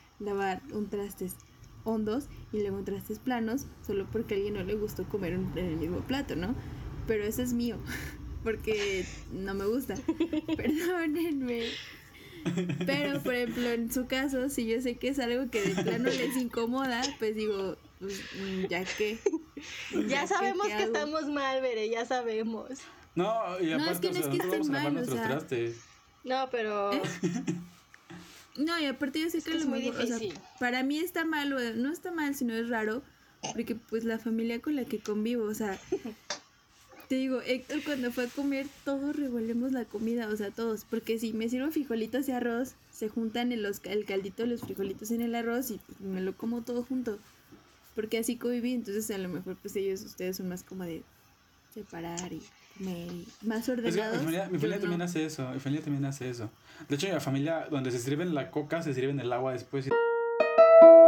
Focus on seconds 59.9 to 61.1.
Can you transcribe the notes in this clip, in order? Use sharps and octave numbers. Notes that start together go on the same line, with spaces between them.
A#4
D#5
E5
E4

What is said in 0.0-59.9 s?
lavar un trastes hondos y luego un trastes planos solo porque a alguien no le gustó comer un- en el mismo plato, ¿no? Pero ese es mío, porque no me gusta. Perdónenme. Pero, por ejemplo, en su caso, si yo sé que es algo que de plano les incomoda, pues digo, pues, ya que. Ya sabemos ¿qué que estamos mal, Bere, ya sabemos. No, y No, es aparte, que no o es que nosotros vamos a esté lavar mal, o sea. trastes. No, pero. ¿Eh? No, y aparte yo sé que, es lo muy mejor, o sea, difícil. para mí está mal, o no está mal, sino es raro, porque pues la familia con la que convivo, o sea, te digo, Héctor cuando fue a comer, todos revolvemos la comida, o sea, todos, porque si me sirvo frijolitos y arroz, se juntan en los, el caldito de los frijolitos en el arroz y pues, me lo como todo junto, porque así conviví, entonces a lo mejor pues ellos, ustedes son más como de separar y y más Es que ordenados. mi familia, mi familia no. también hace eso, mi familia también hace eso. De hecho, mi familia, donde se sirven la coca, se sirven el agua después y